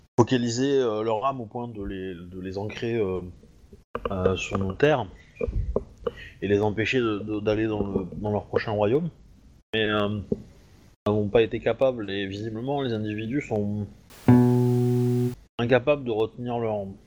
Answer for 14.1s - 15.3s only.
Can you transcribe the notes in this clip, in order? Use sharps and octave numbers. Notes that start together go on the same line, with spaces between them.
B2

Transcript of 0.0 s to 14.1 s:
focaliser euh, leur âme au point de les, de les ancrer sur nos terres et les empêcher d'aller dans, le- dans leur prochain royaume. N'ont pas été capables et visiblement les individus sont